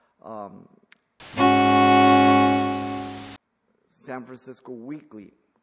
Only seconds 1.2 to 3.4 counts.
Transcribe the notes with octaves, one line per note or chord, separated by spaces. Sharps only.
G#2 C#4 F#4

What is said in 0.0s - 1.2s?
um,